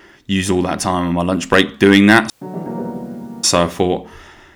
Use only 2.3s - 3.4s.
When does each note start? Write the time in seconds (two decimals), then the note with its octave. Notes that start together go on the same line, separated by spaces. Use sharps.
2.41 D3 F#3
2.53 E3 G3
2.66 F#3 A#3
2.78 G3 B3